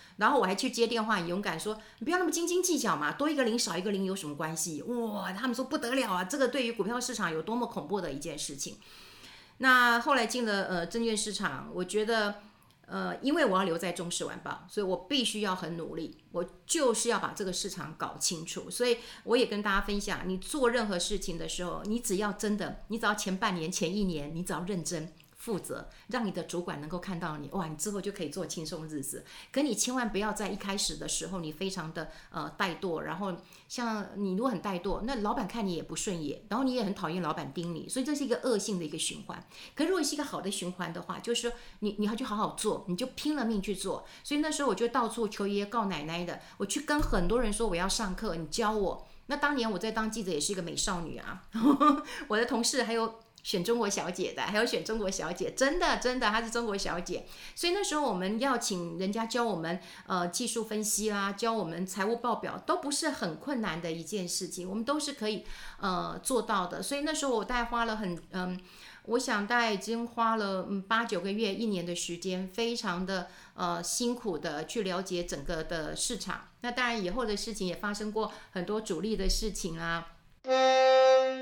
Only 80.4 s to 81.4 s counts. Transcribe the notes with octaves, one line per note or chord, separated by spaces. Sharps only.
C4